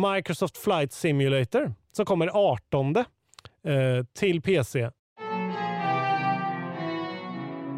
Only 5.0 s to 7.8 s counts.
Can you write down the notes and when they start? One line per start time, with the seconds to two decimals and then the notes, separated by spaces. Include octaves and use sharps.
5.19 A#2 F#3 A4
5.50 A#2 F3 G#4
5.80 C3 E3 G4
6.10 C3 D#3 F#3
6.41 C3 F3
6.71 A2 E3 F#4
7.03 B2 F#3
7.34 C#3 E3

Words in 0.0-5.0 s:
Microsoft Flight Simulator. Som kommer 18 eh, till PC.